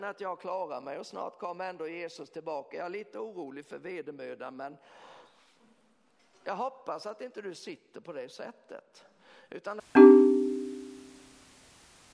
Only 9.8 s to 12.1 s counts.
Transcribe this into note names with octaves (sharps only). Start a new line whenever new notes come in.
C4 D4 D#4 G4 D6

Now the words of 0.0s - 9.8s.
att jag klarar mig och snart kommer ändå Jesus tillbaka. Jag är lite orolig för vedermödan men jag hoppas att inte du sitter på det sättet. Utan